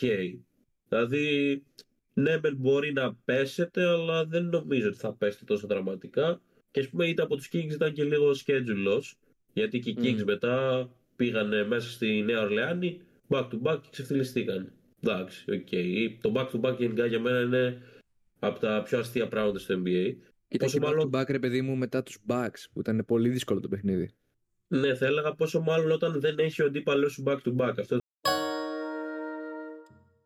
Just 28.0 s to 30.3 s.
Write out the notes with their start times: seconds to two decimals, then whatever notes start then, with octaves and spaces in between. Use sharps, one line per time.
28.26 D#4 A#4 C#5 F#5